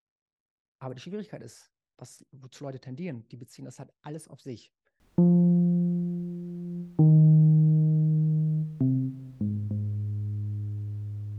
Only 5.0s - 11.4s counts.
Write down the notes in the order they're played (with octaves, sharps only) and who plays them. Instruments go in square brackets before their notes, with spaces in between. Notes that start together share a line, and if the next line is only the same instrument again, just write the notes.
[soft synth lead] F3
D#3
C3
G#2
G#2